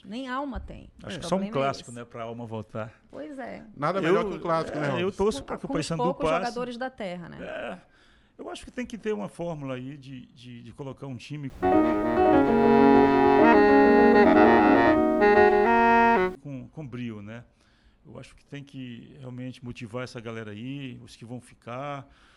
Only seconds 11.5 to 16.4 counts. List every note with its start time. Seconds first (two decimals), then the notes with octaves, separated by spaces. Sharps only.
11.62 F#2 F#4
11.72 G#2 D#4
11.82 A#2
11.92 G#2
12.03 A#2
12.17 G#2 F#4
12.25 D#4
12.33 C#3 C#4
12.48 A#3
12.63 A#3
12.78 C#4
12.93 F#4
13.03 G#4
13.13 F#4
13.24 F#4
13.39 D#4
13.44 A#3
13.53 G#3 C#4
13.69 C#4
13.84 A#3
13.99 A#3
14.14 G#3 A#3
14.24 F#2 D#4
14.34 G#2 F#4
14.44 A#2 G#4
14.55 F#4
14.59 G#2
14.64 C#4
14.75 A#2 A#3
14.85 D#4
14.95 F#4
15.20 G#3
15.35 G#3 F#4
15.51 G#3
15.65 A#3
16.16 F#3